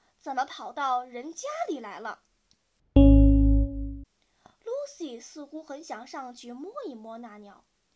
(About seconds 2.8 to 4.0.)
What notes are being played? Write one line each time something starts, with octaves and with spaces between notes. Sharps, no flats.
G#1 C#4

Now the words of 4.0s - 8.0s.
？Lucy 似乎很想上去摸一摸那鸟，